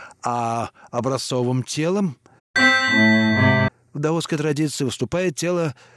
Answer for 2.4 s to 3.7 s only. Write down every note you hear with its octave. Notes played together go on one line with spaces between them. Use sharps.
C4 G6 B6
A2
G#2 C3